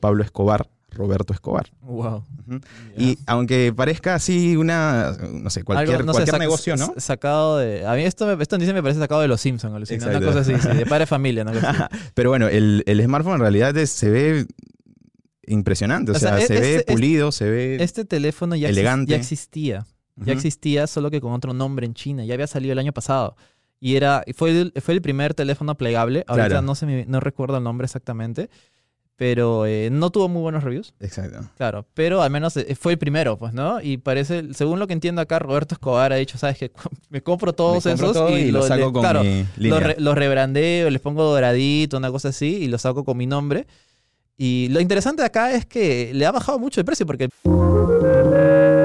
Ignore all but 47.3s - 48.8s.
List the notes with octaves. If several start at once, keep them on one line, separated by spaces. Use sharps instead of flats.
F2 F3 D#4
F4
G#4
A#4
D#3 C5
C#3
D#3 C#5